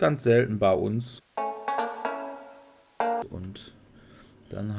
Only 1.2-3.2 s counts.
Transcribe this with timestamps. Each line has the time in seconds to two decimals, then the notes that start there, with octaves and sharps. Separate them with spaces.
1.37 A3 C#4
1.68 C#4
1.78 A#3 D4
2.05 C#4 E4
3.00 A#3 D4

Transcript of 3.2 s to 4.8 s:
und dann